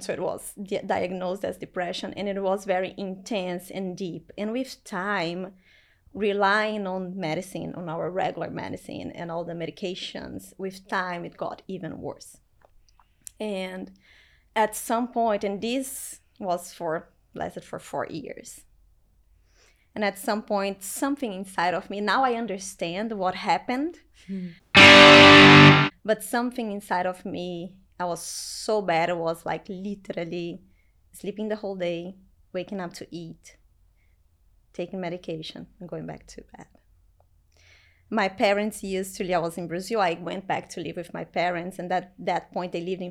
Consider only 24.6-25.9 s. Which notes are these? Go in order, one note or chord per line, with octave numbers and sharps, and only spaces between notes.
D3 G3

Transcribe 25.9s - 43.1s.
but something inside of me, I was so bad. It was like literally sleeping the whole day, waking up to eat, taking medication, and going back to bed my parents used to live, I was in Brazil. I went back to live with my parents, and at that point, they lived in